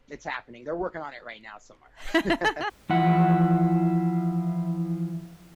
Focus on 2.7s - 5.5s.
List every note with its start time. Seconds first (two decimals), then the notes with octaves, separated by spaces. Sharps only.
2.89 E3 F3 E4 F#5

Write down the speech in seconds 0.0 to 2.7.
It's happening. They're working on it right now somewhere.